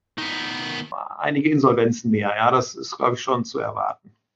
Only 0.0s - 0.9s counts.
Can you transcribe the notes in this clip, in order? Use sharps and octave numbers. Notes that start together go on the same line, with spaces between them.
D#3 B3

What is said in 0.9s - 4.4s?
einige Insolvenzen mehr. Ja, das ist, glaube ich, schon zu erwarten.